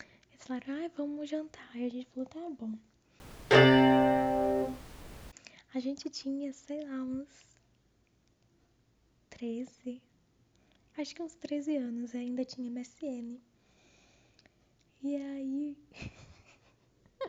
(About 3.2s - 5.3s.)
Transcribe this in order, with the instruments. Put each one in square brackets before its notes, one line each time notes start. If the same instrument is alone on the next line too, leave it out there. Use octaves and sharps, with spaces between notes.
[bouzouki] C3 C4 G4 D5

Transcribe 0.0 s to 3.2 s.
Eles falaram, ah, vamos jantar. E a gente falou, tá bom.